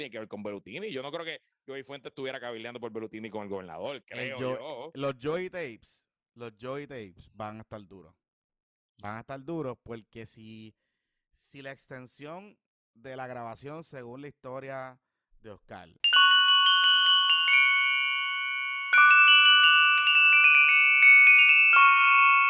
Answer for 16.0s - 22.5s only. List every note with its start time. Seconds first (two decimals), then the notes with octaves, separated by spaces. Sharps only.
16.04 F7
16.13 C#6 F#6 F#7
16.31 F#7
16.48 F#7
16.66 G7
16.84 F#7
17.06 F#7
17.30 F7
17.48 C#7
17.53 D7
18.93 D6 F#6 D7
19.11 E7
19.28 F#7
19.46 F#7
19.64 F7
19.98 E7
20.07 F7
20.15 E7
20.33 D7
20.44 D#7
20.55 D7
20.69 C#7
21.03 C#7
21.27 D#7
21.39 F7
21.49 E7
21.73 C#6 F6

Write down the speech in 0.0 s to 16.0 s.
tiene que ver con Belutini. Yo no creo que Joey Fuente estuviera cabildeando por Belutini con el gobernador, creo yo. Los Joey Tapes, los Joey Tapes van a estar duros. Van a estar duros porque si, si la extensión de la grabación, según la historia de Oscar